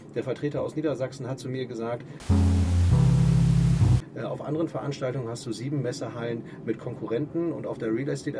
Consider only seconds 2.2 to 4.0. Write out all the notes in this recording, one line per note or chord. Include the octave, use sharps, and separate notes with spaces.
F2 G#3 C#4
F2
A#1 C3 E3
B1 G2 B2